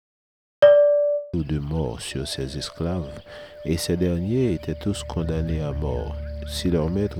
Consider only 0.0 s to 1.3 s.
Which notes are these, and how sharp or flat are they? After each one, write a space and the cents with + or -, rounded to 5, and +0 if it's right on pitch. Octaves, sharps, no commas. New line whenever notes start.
D5 -10